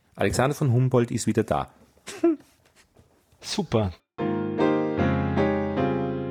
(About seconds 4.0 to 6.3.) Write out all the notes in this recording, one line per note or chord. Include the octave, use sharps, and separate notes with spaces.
G#2 D#3 A#3 F4
D#3 A#3 D#4 G4 C5
F2 C#3 G#3 C4
G#3 D#4 G4 C#5
C#3 G3 C4 F4 G#4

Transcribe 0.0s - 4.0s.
Alexander von Humboldt ist wieder da. Super,